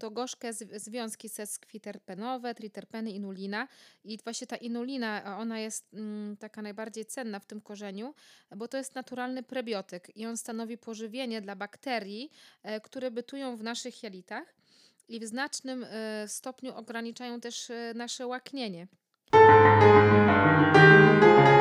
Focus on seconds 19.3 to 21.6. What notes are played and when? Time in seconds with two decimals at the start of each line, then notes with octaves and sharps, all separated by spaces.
19.33 G#2 A4
19.49 G#2
19.65 G#2
19.80 G#3 G#4
19.96 G#2
20.11 G#3
20.28 G2
20.43 D#3
20.59 D#3
20.74 D#3 G4
20.90 G#3
21.07 G#3
21.22 F3 G#4
21.37 C#3
21.46 G#4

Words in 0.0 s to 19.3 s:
to gorzkie związki seskwiterpenowe, triterpeny, inulina. I właśnie ta inulina, ona jest mm, taka najbardziej cenna w tym korzeniu, bo to jest naturalny prebiotyk i on stanowi pożywienie dla bakterii, e, które bytują w naszych jelitach i w znacznym e, stopniu ograniczają też nasze łaknienie.